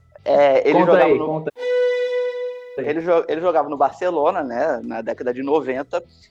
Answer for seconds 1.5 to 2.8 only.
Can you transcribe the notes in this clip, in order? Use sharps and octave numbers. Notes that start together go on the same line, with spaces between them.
B4